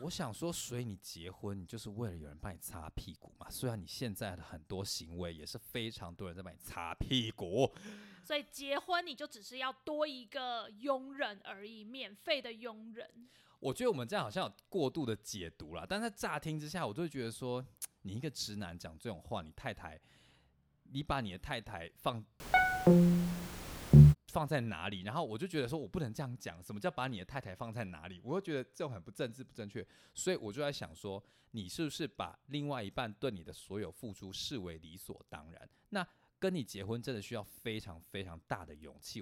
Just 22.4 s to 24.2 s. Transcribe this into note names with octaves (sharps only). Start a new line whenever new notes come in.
F#5
F3
D2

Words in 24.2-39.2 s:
放在哪里？然后我就觉得说我不能这样讲。什么叫把你的太太放在哪里？我会觉得这种很不政治不正确。所以我就在想说，你是不是把另外一半对你的所有付出视为理所当然？那跟你结婚真的需要非常非常大的勇气。